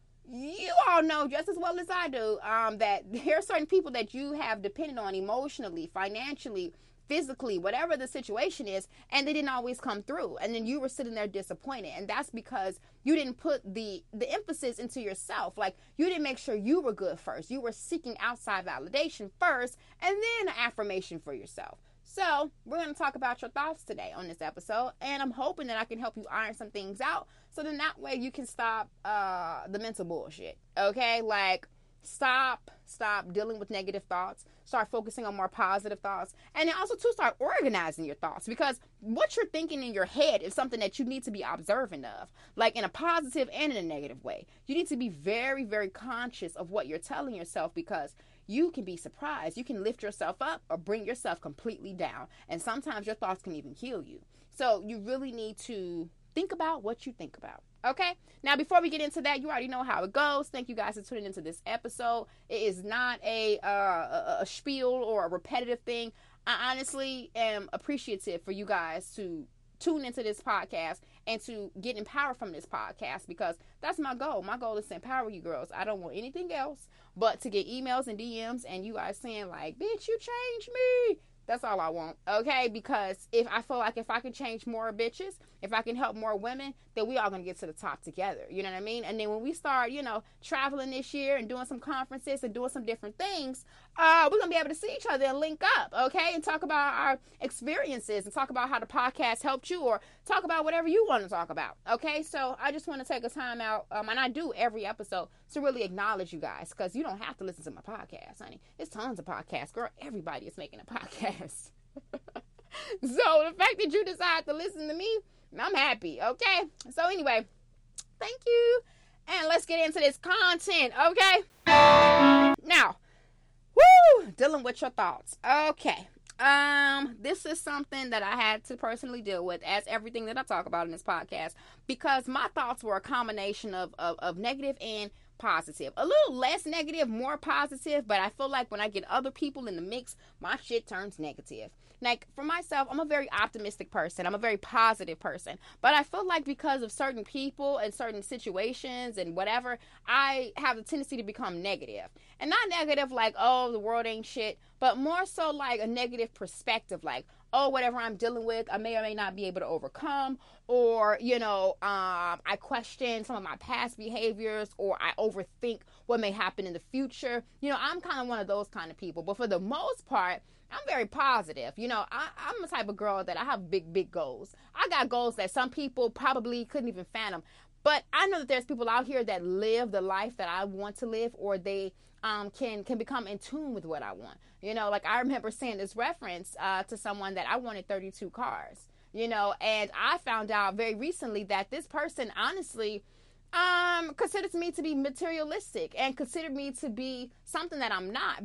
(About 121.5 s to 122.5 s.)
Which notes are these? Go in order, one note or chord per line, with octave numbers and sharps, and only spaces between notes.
E4 D5 A5
C#4